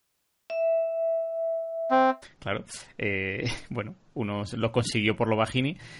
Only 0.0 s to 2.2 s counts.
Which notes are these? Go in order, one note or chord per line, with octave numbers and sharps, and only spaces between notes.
E5
C4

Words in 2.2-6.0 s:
claro, eh, bueno, uno lo consiguió por lo bajini